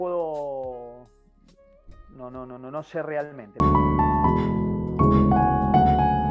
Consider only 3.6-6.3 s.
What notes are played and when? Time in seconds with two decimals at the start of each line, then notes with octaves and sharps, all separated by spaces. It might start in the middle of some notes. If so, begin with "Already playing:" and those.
Already playing: E1 D2 D3 F#3 C#6
3.75 B5
3.99 A5
4.24 E2 B2 G#3 B5
4.99 E1 D2 C#3 E3 G#3 C#6
5.31 F#5
5.36 G#5
5.74 D2 C#3 F#3 F#5
5.99 G#5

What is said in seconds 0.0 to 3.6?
puedo, no, no, no, no, no sé realmente,